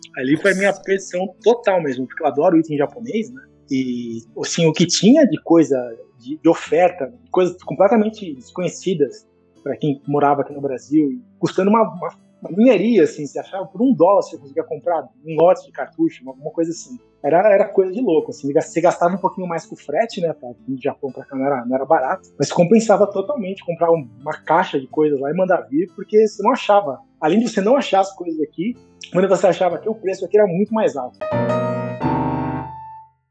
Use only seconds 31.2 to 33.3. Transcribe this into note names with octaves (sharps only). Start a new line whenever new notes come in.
D#5
B2 F#3 A#3 D5
D#5
E2 C3 D#3 A5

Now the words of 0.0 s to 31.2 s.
Ali foi a minha perdição total mesmo, porque eu adoro item japonês, né? E, assim, o que tinha de coisa, de, de oferta, coisas completamente desconhecidas para quem morava aqui no Brasil, custando uma, uma uma minharia, assim, você achava por um dólar você conseguia comprar um lote de cartucho, alguma coisa assim. Era, era coisa de louco, assim, você gastava um pouquinho mais com frete, né, pra, do Japão pra cá não era, não era barato, mas compensava totalmente comprar uma caixa de coisas lá e mandar vir, porque você não achava, além de você não achar as coisas aqui, quando você achava que o preço aqui era muito mais alto.